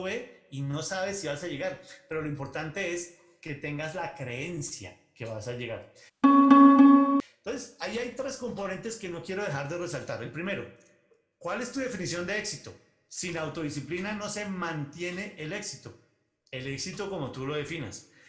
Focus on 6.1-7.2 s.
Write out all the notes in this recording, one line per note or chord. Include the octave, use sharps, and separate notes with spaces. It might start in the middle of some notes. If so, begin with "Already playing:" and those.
C#4
C#4
C#4